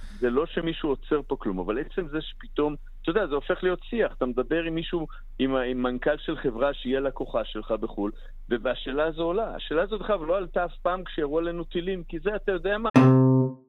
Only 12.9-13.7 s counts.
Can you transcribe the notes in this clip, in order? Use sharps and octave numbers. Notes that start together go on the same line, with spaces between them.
C3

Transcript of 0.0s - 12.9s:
זה לא שמישהו עוצר פה כלום, אבל עצם זה שפתאום, אתה יודע, זה הופך להיות שיח. אתה מדבר עם מישהו, עם, עם מנכ"ל של חברה שיהיה לקוחה שלך בחו"ל, והשאלה הזו עולה. השאלה הזו בכלל לא עלתה אף פעם כשירו עלינו טילים, כי זה, אתה יודע מה,